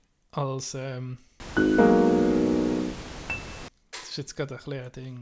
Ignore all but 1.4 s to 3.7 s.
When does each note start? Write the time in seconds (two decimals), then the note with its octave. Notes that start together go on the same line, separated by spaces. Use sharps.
1.57 G#1 F#6
1.78 B1 F#3 G#3 A#3
3.30 E7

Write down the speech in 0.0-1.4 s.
als. Ähm,